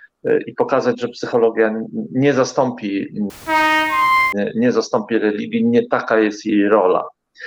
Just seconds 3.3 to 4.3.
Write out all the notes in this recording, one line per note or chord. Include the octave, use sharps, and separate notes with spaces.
D#4
C6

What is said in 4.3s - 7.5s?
nie zastąpi religii, nie taka jest jej rola.